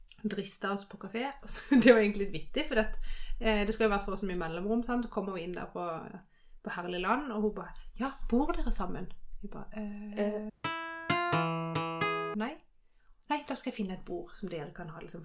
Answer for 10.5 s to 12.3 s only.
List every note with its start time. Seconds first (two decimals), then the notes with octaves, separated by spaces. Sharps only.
10.64 E4
11.10 F4
11.32 E3
11.75 E3
12.01 G#4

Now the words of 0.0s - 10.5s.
Drista oss på kafé. Det var egentlig litt vittig, for det, eh, det skal jo være så så mye mellomrom. Sant? Så kommer vi inn der på, på herlig land, og hun bare 'Ja, bor dere sammen?' Vi bare eh, Eh.